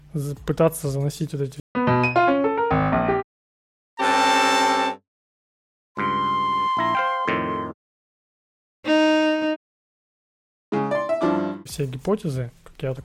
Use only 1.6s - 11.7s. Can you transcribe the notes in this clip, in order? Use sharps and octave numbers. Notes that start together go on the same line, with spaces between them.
B3
B2
D#7
F4
C#4
A4
A#4
G#1
A#1
G4
G2 C4 C#4 G4 A4 A5
C#2 G2 C6
A#1 E4 A#5
C5 F5 G5
F2 A2 D#3
D#4
C#3 G#3
D5 C6
E5
G2 F3 D4 E4 D6